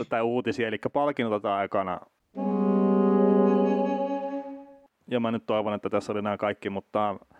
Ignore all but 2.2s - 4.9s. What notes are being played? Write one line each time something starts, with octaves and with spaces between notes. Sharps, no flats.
G3 G#3 B3 C#4